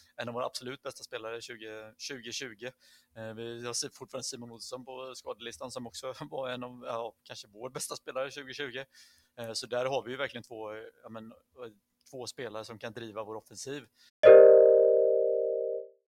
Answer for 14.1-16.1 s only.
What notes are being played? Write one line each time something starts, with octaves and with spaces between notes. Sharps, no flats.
G4 A#4 C5 D5 D#5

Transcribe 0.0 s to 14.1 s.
en av våra absolut bästa spelare 20, 2020. Eh, vi har fortfarande Simon Olsson på skadelistan som också var en av, ja, kanske vår bästa spelare 2020. Eh, så där har vi ju verkligen två, ja, men, två spelare som kan driva vår offensiv